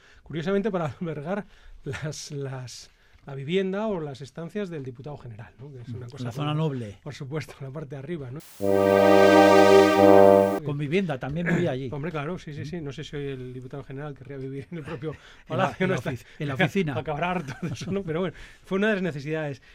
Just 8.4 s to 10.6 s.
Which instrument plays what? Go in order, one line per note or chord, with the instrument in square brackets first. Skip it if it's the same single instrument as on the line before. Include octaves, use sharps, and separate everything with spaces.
[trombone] G2 [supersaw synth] D#4 G4
[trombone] G2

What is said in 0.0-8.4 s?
Curiosamente para albergar las, las la vivienda o las estancias del diputado general, ¿no? Que es una cosa la zona como- noble. Por supuesto, la parte de arriba, ¿no?